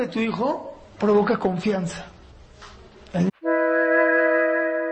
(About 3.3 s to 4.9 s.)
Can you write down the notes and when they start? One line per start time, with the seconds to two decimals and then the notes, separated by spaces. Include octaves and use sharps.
3.43 E4 B4 D#5